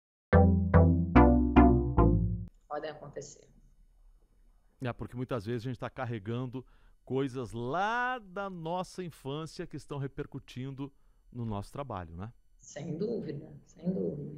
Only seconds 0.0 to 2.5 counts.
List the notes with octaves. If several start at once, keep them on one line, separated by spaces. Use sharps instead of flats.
F2 E3 G3
F2 E3 G3
C2 B2 B3 D4 F4
C2 B2 B3 D4 F4
A1 G2 F3